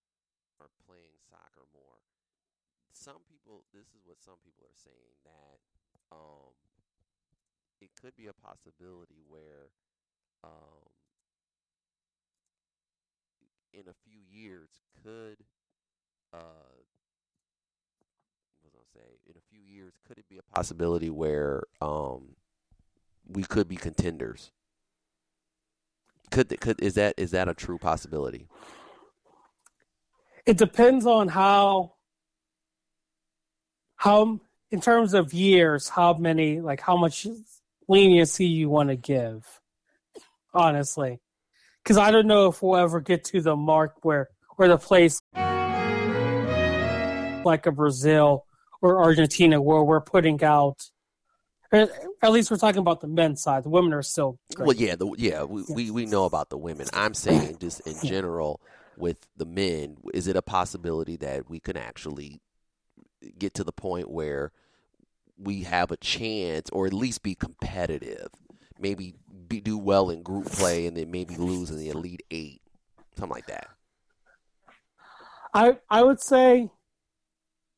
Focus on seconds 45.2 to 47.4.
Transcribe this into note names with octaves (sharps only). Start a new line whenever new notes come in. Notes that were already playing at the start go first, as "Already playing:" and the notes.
F#2 D#3 A#3 F#4
G#2 F#3 A#3 G#4
A#2 A#3 C#4 B4
E2 B2 F#3 C#4 D#5
B2 A#3 C#4 E5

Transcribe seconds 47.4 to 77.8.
like a Brazil or Argentina, where we're putting out. At least we're talking about the men's side. The women are still. Great. Well, yeah, the, yeah, we, we we know about the women. I'm saying just in general with the men, is it a possibility that we can actually get to the point where we have a chance, or at least be competitive? Maybe be, do well in group play, and then maybe lose in the elite eight, something like that. I I would say